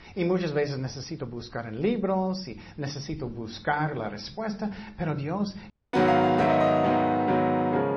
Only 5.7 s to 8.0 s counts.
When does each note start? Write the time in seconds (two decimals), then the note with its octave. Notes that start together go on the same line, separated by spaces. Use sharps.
5.93 G#2 D#3 F#3 B3 F#5
6.08 F5
6.23 F5
6.38 G#2 D#3 F#3 B3 E5
6.49 D#5
6.60 D#5
6.84 G#2 D#3 F#3 B3
7.28 G#2 D#3 F#3 B3
7.72 C#3 F3 G#3 C#4 A#4